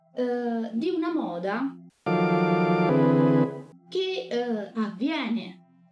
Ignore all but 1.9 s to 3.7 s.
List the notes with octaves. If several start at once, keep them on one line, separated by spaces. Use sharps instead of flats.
D#3 F3 F#3 A4 F5 D6
D3 E3 C4 G#4 B4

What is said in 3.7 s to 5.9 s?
che eh, avviene